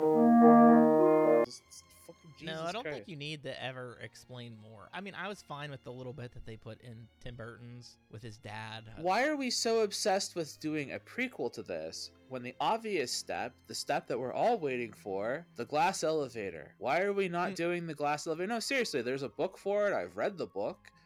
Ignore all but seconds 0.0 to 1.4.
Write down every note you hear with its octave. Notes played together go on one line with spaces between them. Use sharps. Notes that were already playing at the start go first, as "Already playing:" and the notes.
Already playing: D#3
A#3
D#3
D#3
F4
A#2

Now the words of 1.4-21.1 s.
Let's, let's fucking Jesus no, I don't Christ. think you need to ever explain more. I mean, I was fine with the little bit that they put in Tim Burton's with his dad. Why are we so obsessed with doing a prequel to this when the obvious step, the step that we're all waiting for, the glass elevator? Why are we not Mm. doing the glass elevator? No, seriously, there's a book for it. I've read the book.